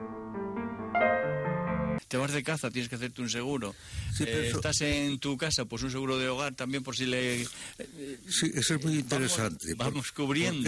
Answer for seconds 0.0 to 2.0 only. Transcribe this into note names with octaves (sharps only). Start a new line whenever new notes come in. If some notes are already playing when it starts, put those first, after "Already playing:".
Already playing: A2 A#3
A2
G3
A#3
A2
F5
A#3 C5 D#5
D3
F3
D2